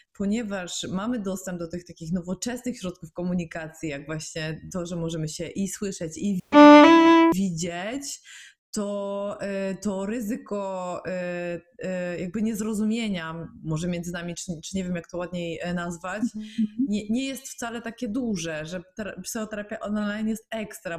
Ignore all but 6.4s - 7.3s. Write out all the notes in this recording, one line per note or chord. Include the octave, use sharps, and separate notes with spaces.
D4
E4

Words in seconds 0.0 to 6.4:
ponieważ mamy dostęp do tych takich nowoczesnych środków komunikacji, jak właśnie to, że możemy się i słyszeć, i